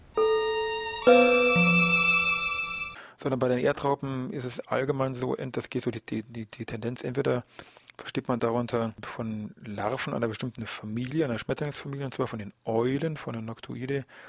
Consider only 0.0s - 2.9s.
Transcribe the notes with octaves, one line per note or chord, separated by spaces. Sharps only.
A4 A#5
B3 B4 C5 F5 D6 E6
F3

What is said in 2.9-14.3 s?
sondern bei den Erdraupen ist es allgemein so, das geht so die, die, die Tendenz, entweder versteht man darunter von Larven einer bestimmten Familie, einer Schmetterlingsfamilie, und zwar von den Eulen, von den Noctuidae,